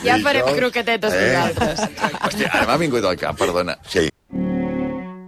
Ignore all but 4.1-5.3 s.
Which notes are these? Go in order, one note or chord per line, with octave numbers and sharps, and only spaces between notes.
D1 F#3 C4